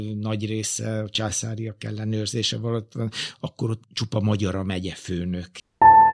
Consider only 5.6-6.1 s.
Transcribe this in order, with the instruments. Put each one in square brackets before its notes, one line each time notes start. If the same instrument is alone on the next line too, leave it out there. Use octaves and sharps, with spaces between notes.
[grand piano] A5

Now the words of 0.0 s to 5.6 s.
nagy része a császáriak ellenőrzése valatt van, akkor ott csupa magyar a megyefőnök.